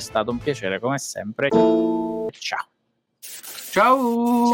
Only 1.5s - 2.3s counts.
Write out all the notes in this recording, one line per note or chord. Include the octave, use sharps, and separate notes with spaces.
F3 A#3 E4 A4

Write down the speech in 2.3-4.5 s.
Ciao. Ciao.